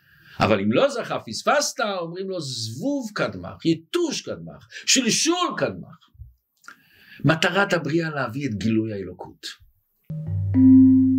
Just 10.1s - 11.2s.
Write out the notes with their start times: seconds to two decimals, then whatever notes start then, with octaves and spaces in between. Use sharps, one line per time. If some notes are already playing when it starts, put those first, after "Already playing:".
Already playing: D#3
10.27 G2
10.54 C4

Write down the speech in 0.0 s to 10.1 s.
אבל אם לא זכה פספסת אומרים לו זבוב קדמך יתוש קדמך שלשול קדמך מטרת הבריאה להביא את גילוי האלוקות